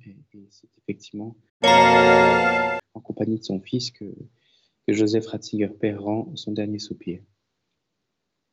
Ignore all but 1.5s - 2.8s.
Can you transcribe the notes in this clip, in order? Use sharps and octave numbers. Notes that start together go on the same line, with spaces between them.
F2 B2 A#3 C#5 F5 A5 A#5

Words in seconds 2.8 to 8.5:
en compagnie de son fils que, Joseph Ratzinger père rend son dernier soupir.